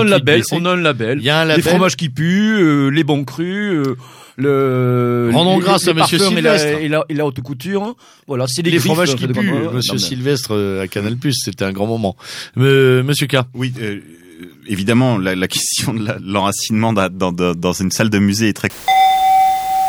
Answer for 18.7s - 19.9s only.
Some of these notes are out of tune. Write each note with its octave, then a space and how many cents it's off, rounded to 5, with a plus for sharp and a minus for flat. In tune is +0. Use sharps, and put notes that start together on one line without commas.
G5 -45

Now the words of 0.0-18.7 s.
a le label, On a le label. Il y a un label. Les fromages qui puent, euh, les bons crus, euh, le rendons grâce à Monsieur Sylvestre et la, et la, haute couture. Voilà, c'est les, fromages qui puent. Monsieur Sylvestre euh, à Canal Plus, c'était un grand moment. Monsieur K. Oui évidemment, la, la, question de l'enracinement dans, dans, dans, une salle de musée est très